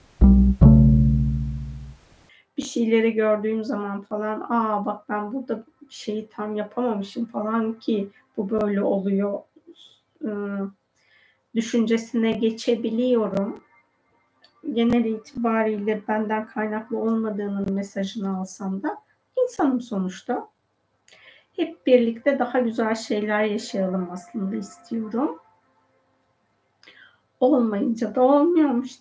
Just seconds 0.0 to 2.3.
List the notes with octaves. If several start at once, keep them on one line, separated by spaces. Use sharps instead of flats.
B1 G3
B1 C#3 F#3 A3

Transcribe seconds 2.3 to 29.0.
Bir şeyleri gördüğüm zaman falan aa bak ben burada bir şeyi tam yapamamışım falan ki bu böyle oluyor düşüncesine geçebiliyorum. Genel itibariyle benden kaynaklı olmadığının mesajını alsam da insanım sonuçta. Hep birlikte daha güzel şeyler yaşayalım aslında istiyorum olmayınca da olmuyormuş.